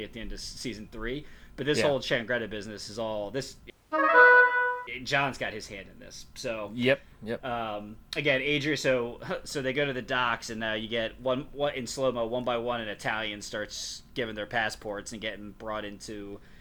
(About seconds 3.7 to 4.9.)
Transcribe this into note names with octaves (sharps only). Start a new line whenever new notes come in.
D#4
C#5
D#5
E5
B4